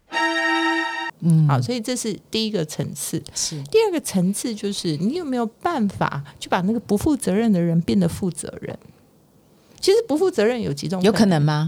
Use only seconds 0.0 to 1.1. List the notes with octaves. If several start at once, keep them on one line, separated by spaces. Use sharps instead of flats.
E4 G5 A#5 A#6